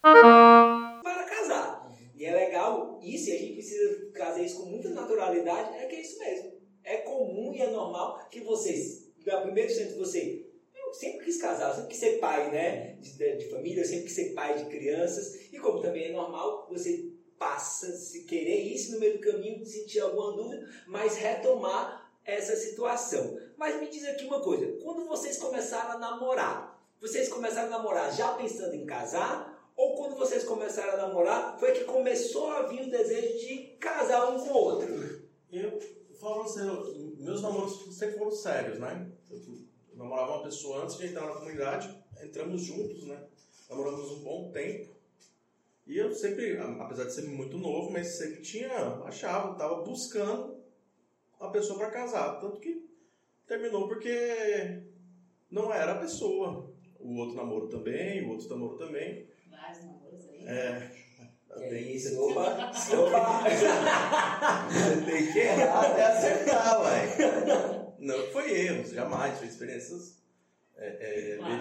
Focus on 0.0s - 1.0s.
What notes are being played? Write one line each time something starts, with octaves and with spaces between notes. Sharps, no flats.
D#4
A#4
A#3